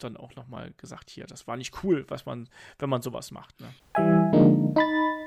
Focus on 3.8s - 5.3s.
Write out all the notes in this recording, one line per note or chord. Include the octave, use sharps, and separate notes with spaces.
E3 G3 E5 G#5
D3 F3 G#3 A#3 D4 D#4
D#4 B5 A6